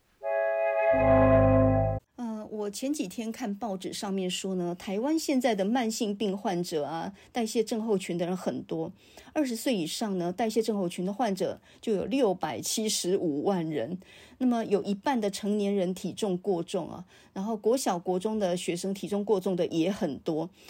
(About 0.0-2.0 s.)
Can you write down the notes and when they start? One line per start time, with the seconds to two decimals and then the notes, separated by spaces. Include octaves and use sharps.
0.22 G#4 C#5 E5
0.94 G#1 C4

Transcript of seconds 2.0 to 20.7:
呃，我前几天看报纸上面说呢，台湾现在的慢性病患者啊，代谢症候群的人很多。二十岁以上呢，代谢症候群的患者就有六百七十五万人。那么有一半的成年人体重过重啊，然后国小国中的学生体重过重的也很多。